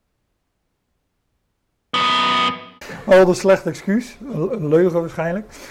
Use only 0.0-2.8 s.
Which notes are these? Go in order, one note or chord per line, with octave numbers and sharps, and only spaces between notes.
F#2 B3